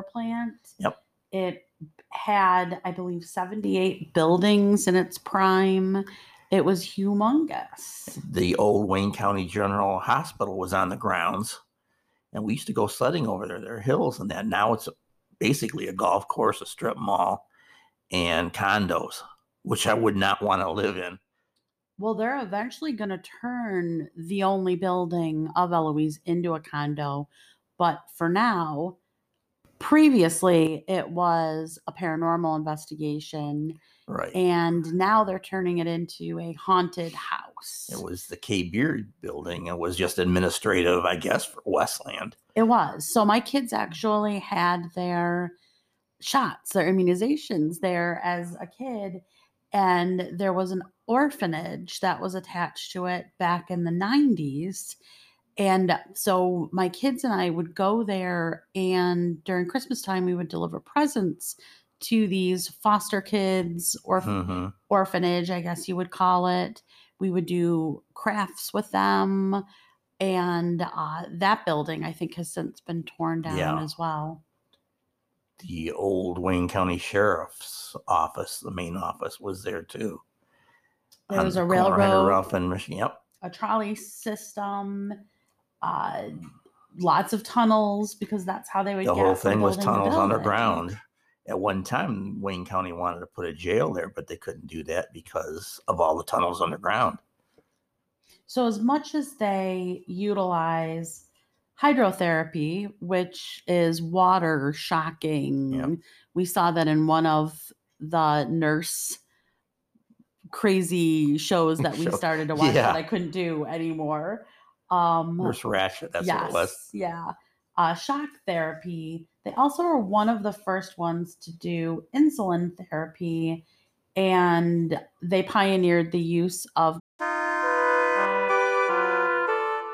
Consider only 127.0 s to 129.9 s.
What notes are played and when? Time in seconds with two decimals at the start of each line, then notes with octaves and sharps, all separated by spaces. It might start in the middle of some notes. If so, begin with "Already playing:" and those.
127.20 D#4 F4
127.66 B4
128.17 G3
128.49 G4 D5 D6
128.89 F#3 F4
129.48 A4 D5